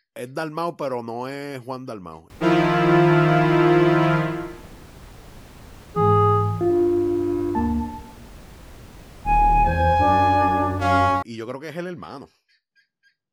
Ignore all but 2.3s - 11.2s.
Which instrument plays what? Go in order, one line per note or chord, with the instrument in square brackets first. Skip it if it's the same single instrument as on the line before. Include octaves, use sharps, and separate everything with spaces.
[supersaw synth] D#3 F3 E4 F4
[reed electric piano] G#2 E3 [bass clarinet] G#4
[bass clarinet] G2 [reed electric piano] F4
[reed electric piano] D2 A#3 A5
[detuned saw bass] D#1 [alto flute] G#5
[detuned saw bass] E2 [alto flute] C5 [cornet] G#5
[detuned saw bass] F#2 [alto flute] D4
[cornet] C#4 [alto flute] F5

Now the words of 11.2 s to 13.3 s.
Y yo creo que es el hermano.